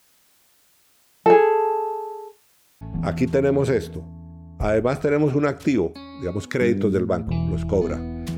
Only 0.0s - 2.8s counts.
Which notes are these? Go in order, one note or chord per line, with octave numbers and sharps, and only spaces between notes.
G#4 A4